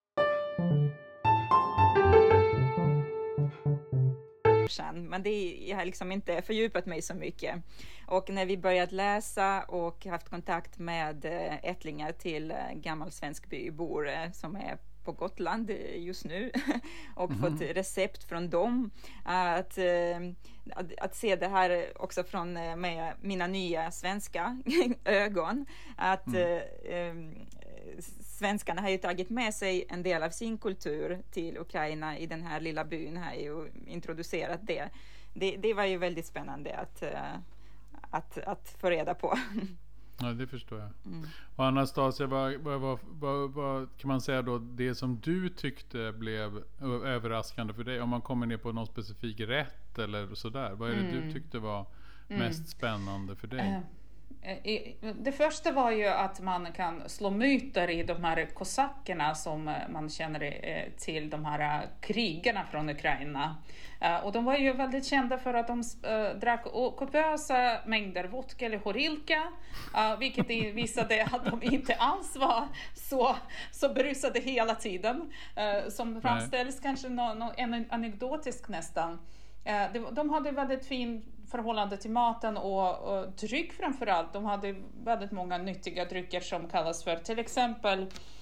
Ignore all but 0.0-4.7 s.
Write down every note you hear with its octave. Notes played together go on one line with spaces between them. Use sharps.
D5
F3
D3
A2 A5
C6
G2 A5
G4
F2
A4
G2 A4
A2
C3
F3
D3
D3
D3
C3
A2 A4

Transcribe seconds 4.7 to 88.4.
sedan, men det, jag har liksom inte fördjupat mig så mycket. Och när vi börjat läsa och haft kontakt med eh, ättlingar till eh, gammelsvensk bybor eh, som är på Gotland just nu och mm. fått recept från dem. Att, eh, att, att, se det här också från eh, med mina nya svenska ögon. Att mm. eh, svenskarna har ju tagit med sig en del av sin kultur till Ukraina i den här lilla byn, har ju introducerat det. Det, det var ju väldigt spännande att, att, att få reda på. Ja, det förstår jag. Mm. Och Anastasia, vad, vad, vad, vad, kan man säga då, det som du tyckte blev överraskande för dig, om man kommer ner på någon specifik rätt eller sådär, vad är det mm. du tyckte var mm. mest spännande för dig? Uh. Det första var ju att man kan slå myter i de här kosackerna som eh, man känner eh, till, de här eh, krigarna från Ukraina. Och de var ju väldigt kända för att de drack kopiösa mängder vodka eller horilka, vilket visade att de inte alls var så, så berusade hela tiden. Som framställs kanske en anekdotisk nästan. De hade väldigt fin förhållande till maten och, och dryck framför allt. De hade väldigt många nyttiga drycker som kallas för till exempel